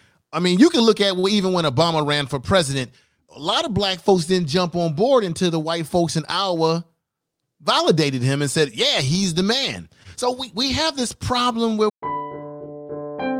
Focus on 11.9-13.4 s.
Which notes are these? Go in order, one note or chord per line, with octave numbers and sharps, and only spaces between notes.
D3 B5
D3
D3
D3
C4 G5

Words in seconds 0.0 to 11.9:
I mean, you can look at well, even when Obama ran for president, a lot of black folks didn't jump on board until the white folks in Iowa validated him and said, "Yeah, he's the man." So we we have this problem where